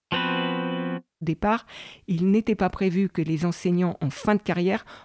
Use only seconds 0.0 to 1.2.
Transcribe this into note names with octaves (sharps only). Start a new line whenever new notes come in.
F3 B3 C4 F#4 B4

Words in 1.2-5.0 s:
départ, il n'était pas prévu que les enseignants en fin de carrière